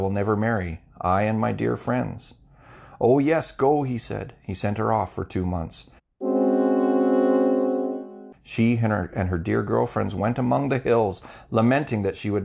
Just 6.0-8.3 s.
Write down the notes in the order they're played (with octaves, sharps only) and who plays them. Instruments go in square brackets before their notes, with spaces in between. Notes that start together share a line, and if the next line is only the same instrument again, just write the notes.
[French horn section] G#3 C4 C#4 F#4 C5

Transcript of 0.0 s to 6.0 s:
will never marry, I and my dear friends. Oh, yes, go, he said. He sent her off for two months.